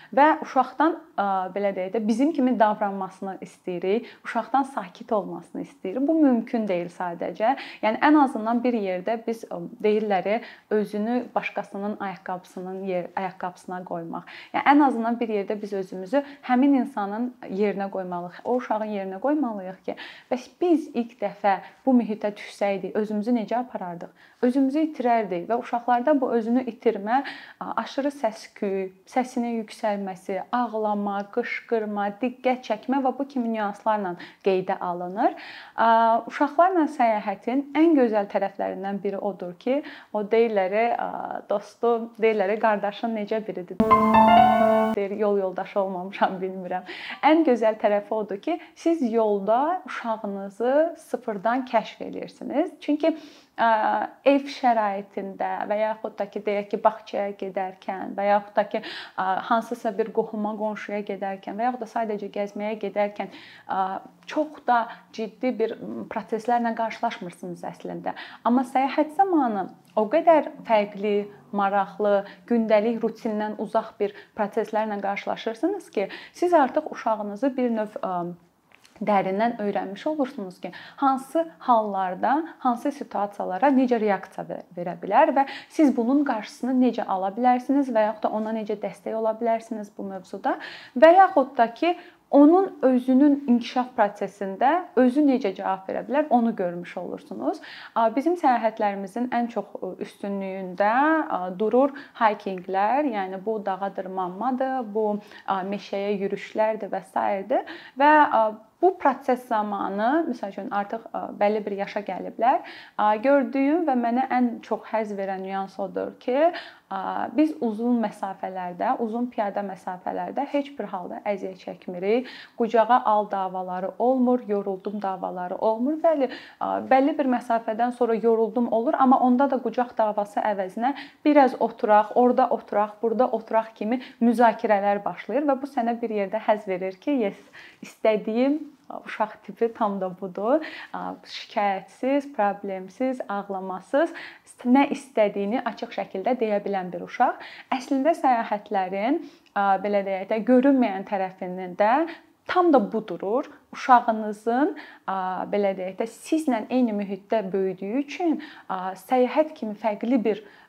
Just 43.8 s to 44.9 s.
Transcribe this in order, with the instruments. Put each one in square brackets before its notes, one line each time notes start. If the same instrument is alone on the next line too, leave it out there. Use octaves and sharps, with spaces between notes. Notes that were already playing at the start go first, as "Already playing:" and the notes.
Already playing: [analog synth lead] A3
[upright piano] C6
A5
F5
F#5
[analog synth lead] A3